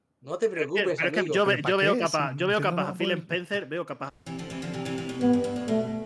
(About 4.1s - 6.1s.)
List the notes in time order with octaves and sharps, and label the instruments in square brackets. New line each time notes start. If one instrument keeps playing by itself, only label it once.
[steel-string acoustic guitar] C3 E3
D3 F3
C3 E3
D3 F3
C3 E3
C3 E3
C3
B2
[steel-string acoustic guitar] A2 [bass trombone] B3
[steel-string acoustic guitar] G2
G2
A2
[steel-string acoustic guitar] B2 [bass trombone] A3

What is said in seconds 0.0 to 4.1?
No te Pero preocupes, es que amigo". yo, ve- ¿Pero yo veo capaz, yo veo capaz no a Phil Spencer, veo capaz